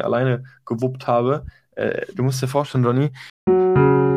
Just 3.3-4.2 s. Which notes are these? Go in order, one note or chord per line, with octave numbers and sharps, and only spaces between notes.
F#3
C#3